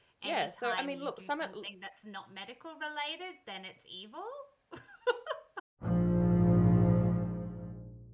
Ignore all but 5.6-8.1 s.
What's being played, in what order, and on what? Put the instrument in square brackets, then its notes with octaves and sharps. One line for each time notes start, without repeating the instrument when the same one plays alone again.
[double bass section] A#1 G#2 F3